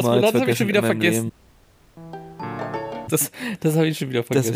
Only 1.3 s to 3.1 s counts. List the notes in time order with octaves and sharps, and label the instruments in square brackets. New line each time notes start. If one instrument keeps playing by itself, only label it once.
[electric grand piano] E3
[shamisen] G4
[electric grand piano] A#2 D3 F#3 [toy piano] A5
[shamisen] F3 A#4 D#5 [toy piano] E5 G5
[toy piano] E4 A5 [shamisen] A4 [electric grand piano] C#5
[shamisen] A#3 D4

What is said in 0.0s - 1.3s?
das habe ich schon wieder vergessen.